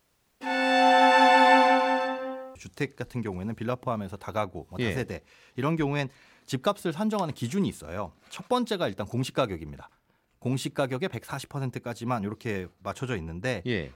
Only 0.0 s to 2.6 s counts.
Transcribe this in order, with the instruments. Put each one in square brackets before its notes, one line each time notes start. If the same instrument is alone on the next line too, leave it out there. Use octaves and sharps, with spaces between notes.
[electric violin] C4 [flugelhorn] F#5 [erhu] A5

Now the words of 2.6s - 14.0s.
주택 같은 경우에는 빌라 포함해서 다가구, 뭐 예. 다세대 이런 경우엔 집값을 산정하는 기준이 있어요. 첫 번째가 일단 공시 가격입니다. 공시 가격의 140%까지만 이렇게 맞춰져 있는데 예.